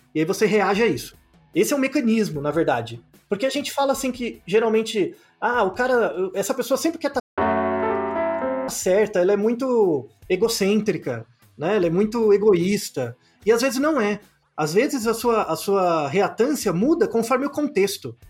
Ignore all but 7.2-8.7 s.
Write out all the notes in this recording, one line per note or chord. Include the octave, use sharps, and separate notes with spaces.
F#2 F#3 A3 F#4
A4
G4
E4
C4